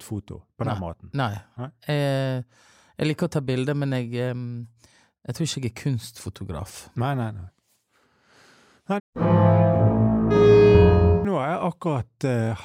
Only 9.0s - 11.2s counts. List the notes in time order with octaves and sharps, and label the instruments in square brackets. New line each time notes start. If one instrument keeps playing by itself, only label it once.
[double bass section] G#2 E3 F3
A1
[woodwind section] F#3 D#4 G#4
[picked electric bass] F2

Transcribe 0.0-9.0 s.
foto på den måten. Nei. Nei. Jeg, jeg liker å ta bilder, men jeg, jeg tror ikke jeg er kunstfotograf. Nei, nei, nei. Nei,